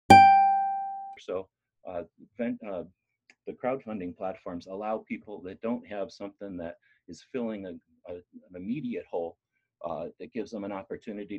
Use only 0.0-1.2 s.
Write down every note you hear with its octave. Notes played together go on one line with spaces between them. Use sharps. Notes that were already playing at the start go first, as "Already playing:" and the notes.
G5